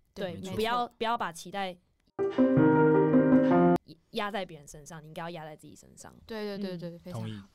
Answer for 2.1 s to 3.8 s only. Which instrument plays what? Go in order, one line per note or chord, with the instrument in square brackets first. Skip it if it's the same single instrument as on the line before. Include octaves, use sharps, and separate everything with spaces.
[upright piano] G4
C4
D#3
A#4
G4
C4
C4
F3